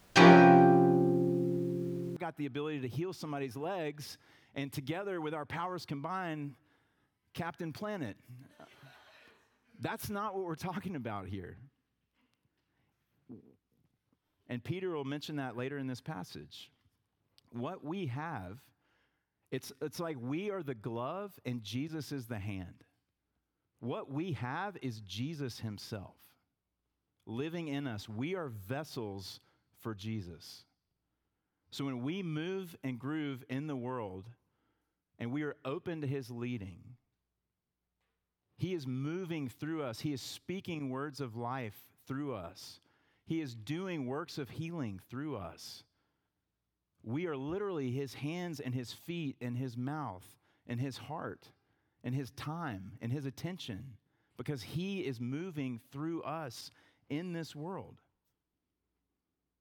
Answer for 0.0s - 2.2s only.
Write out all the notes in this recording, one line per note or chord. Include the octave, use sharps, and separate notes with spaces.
C3 F3 C#4 G4 A#4 B4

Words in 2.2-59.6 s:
got the ability to heal somebody's legs, and together with our powers combined, Captain Planet. That's not what we're talking about here. And Peter will mention that later in this passage. What we have it's, it's like we are the glove and Jesus is the hand. What we have is Jesus himself living in us. We are vessels for Jesus. So when we move and groove in the world and we are open to his leading, he is moving through us. He is speaking words of life through us. He is doing works of healing through us. We are literally his hands and his feet and his mouth and his heart and his time and his attention because he is moving through us in this world.